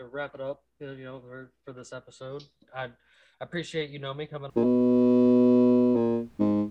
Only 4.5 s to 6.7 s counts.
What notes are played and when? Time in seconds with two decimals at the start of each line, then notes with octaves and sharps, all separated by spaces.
4.56 A#2
4.64 B2
5.96 A#2
6.40 G#2